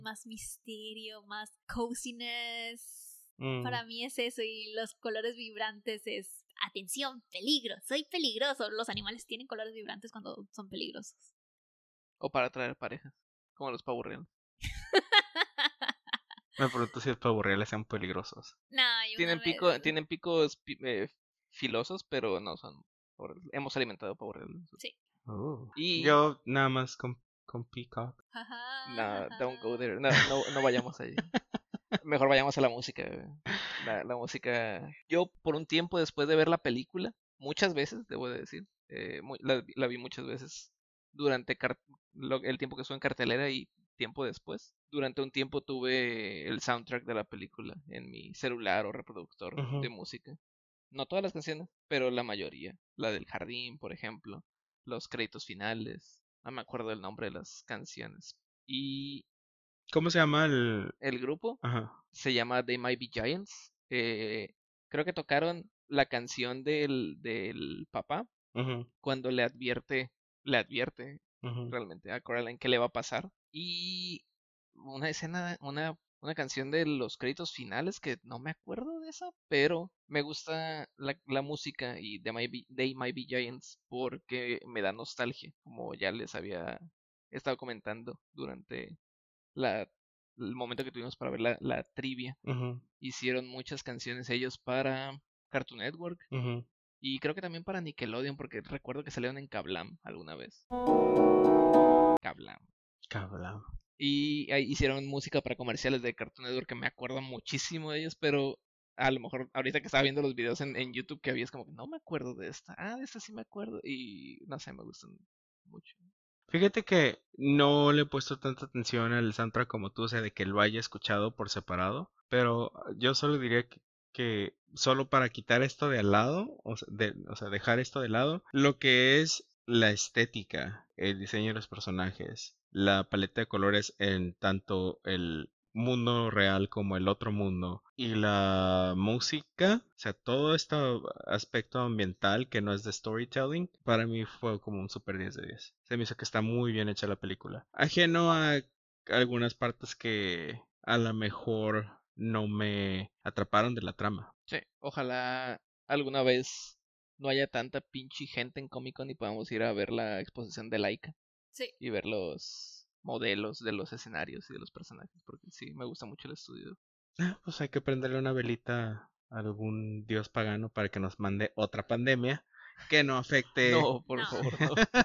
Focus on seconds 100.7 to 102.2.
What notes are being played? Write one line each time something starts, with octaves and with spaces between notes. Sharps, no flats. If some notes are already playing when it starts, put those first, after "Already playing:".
Already playing: B3
D#3 F#3 A3
D#3 F#3 A3
E3 B3 D#4
E3 B3 D#4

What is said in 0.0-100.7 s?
más misterio, más coziness. Mm, Para mí es eso, y los colores vibrantes es. Atención, peligro, soy peligroso. Los animales tienen colores vibrantes cuando son peligrosos. O para atraer parejas, como los Rangers. Me pregunto si los pavorreales sean peligrosos. No, y una Tienen, vez- pico, tienen picos pi- eh, filosos, pero no son Power Rangers. Hemos alimentado Power Rangers. Sí. Oh. Y- Yo nada más con, con Peacock. No, don't go there. No, no, no vayamos allí. Mejor vayamos a la música. La, la música. Yo, por un tiempo después de ver la película, muchas veces, debo de decir, eh, la, la vi muchas veces durante car- lo- el tiempo que estuve en cartelera y tiempo después. Durante un tiempo tuve el soundtrack de la película en mi celular o reproductor de música. No todas las canciones, pero la mayoría. La del jardín, por ejemplo. Los créditos finales. No me acuerdo el nombre de las canciones. Y ¿Cómo se llama el...? el grupo Ajá. se llama They Might Be Giants. Eh, creo que tocaron la canción del, del papá cuando le advierte, le advierte realmente a Coraline qué le va a pasar. Y una escena, una, una canción de los créditos finales que no me acuerdo de esa, pero me gusta la, la música y They Might, Be, They Might Be Giants porque me da nostalgia, como ya les había estado comentando durante la, el momento que tuvimos para ver la, la trivia. Hicieron muchas canciones ellos para Cartoon Network y creo que también para Nickelodeon porque recuerdo que salieron en Kablam alguna vez.